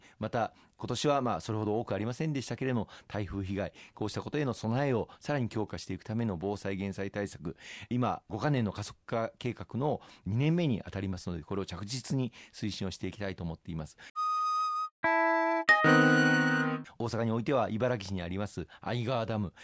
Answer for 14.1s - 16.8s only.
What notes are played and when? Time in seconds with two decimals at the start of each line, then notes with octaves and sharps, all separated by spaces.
14.16 D#6
15.04 E4 A5
15.69 D#5 G#5 A#6
15.84 D#3 B3 C4 F#6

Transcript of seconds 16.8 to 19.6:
大阪においては茨城市にあります相川ダム。